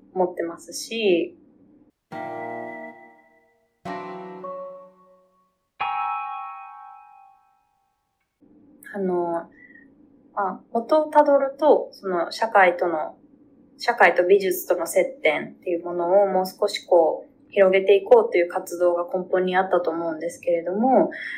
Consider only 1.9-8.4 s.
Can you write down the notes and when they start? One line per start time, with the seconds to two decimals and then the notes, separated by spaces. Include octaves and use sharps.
2.12 A#2 A#3 D#4 E5 G5
3.85 E3 F#3 C4 D4 F5 A#6
4.43 C#5 C#6
5.81 G5 G#5 A#5 C#6 E6